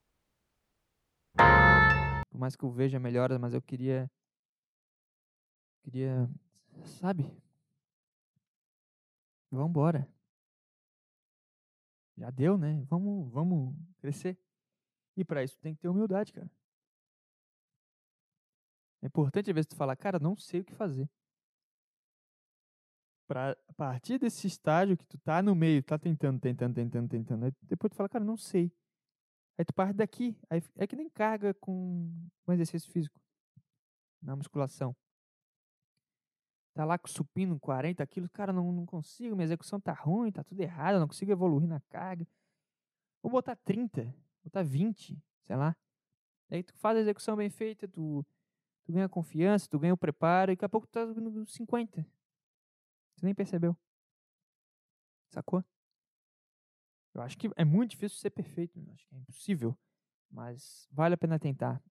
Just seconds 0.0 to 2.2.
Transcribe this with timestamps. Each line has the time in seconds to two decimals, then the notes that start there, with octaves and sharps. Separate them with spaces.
1.39 C#2 F#2 C#3 F3 G#3 A#3 A4 A#5
1.90 A5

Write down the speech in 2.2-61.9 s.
Por mais que eu veja melhoras, mas eu queria. Queria. Sabe? Vambora. Já deu, né? Vamos, vamos crescer. E pra isso tem que ter humildade, cara. É importante às vezes tu falar, cara, não sei o que fazer. Pra a partir desse estágio que tu tá no meio, tá tentando, tentando, tentando, tentando, depois tu fala, cara, não sei. Aí tu parte daqui. Aí é que nem carga com, com exercício físico. Na musculação. Tá lá com supino 40 quilos, cara, não, não consigo, minha execução tá ruim, tá tudo errado, não consigo evoluir na carga. Vou botar 30, botar 20, sei lá. Aí tu faz a execução bem feita, tu, tu ganha confiança, tu ganha o preparo, e daqui a pouco tu tá no 50. Tu nem percebeu. Sacou? Eu acho que é muito difícil ser perfeito, eu acho que é impossível. Mas vale a pena tentar.